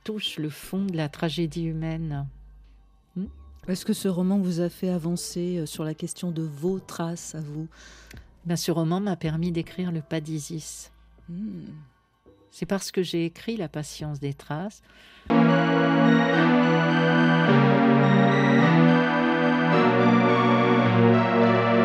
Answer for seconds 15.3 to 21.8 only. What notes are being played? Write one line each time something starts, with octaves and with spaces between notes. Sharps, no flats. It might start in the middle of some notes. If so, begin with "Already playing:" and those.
Already playing: E3 A#3 C#4
F#6
A#6
E3 B3 D4 G6
F#6
G6
G6
C#3 G3 A#3
A#6
B6
E3 B3 D4 A#6
G6
G6
B2 F#3 A#3 D4 E6
D6
C#6
A#2 F#3 A#3
E5
D5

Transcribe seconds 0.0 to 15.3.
touche le fond de la tragédie humaine. Est-ce que ce roman vous a fait avancer euh, sur la question de vos traces à vous? Ben, ce roman m'a permis d'écrire le pas d'Isis. Hmm. C'est parce que j'ai écrit La patience des traces,